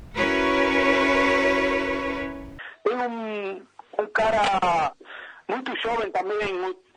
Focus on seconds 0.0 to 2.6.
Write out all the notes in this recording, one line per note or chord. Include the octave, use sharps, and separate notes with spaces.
C#4 E4 F#4 A#4 B4 C#5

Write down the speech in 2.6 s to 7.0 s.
Tem um, um cara muito jovem também,